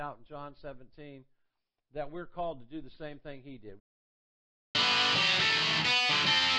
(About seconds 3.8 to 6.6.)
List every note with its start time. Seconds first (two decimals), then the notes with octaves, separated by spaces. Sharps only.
4.75 D3 B3
5.16 F#3 G4
5.39 D#2 A3
5.85 B3
6.09 D3 F#3
6.27 C4 A4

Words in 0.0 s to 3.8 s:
out in John 17 that we're called to do the same thing he did.